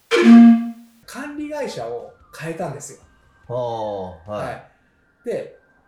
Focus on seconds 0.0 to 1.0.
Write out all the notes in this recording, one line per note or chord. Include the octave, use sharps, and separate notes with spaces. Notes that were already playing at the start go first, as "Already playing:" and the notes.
A#4
F4
A#3